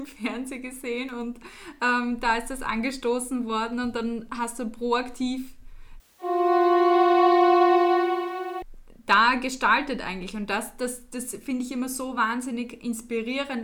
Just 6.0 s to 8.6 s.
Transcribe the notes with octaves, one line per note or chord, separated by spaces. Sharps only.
F4 F#4